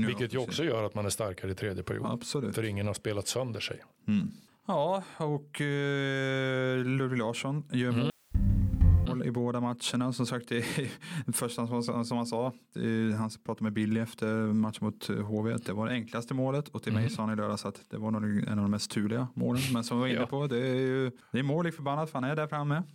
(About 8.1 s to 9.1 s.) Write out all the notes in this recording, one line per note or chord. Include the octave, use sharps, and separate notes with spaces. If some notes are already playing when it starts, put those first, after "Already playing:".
G2
F2
E2
F2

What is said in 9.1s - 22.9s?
mål i båda matcherna. Som sagt, det är första som, som han sa, eh, han pratade med Billy efter matchen mot eh, HV, att det var det enklaste målet. Och till mig sa han i lördags att det var nog en av de mest turliga målen. Men som vi var inne Ja. på, det är ju det är mål i förbannat för han är där framme.